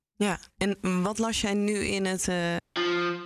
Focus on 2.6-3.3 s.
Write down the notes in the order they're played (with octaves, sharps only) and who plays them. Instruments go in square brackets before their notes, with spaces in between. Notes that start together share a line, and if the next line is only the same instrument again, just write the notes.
[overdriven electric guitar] F3